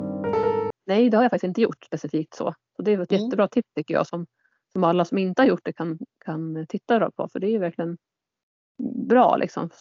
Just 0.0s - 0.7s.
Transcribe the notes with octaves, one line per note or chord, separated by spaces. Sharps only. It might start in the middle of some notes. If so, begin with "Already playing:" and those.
Already playing: G2 D#3 G3 C4
G#2 A#4
A4
A#4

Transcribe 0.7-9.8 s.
nej, det har jag faktiskt inte gjort specifikt så. Så det är ett Mm. jättebra tips tycker jag. Som, som alla som inte har gjort det kan, kan titta på. För det är ju verkligen bra liksom.